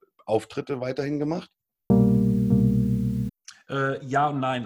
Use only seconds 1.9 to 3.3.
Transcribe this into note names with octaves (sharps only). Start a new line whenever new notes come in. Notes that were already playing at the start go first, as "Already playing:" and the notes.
Already playing: C2 B2 G3 A#3
C2 B2 G3 A#3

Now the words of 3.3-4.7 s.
Äh, ja und nein.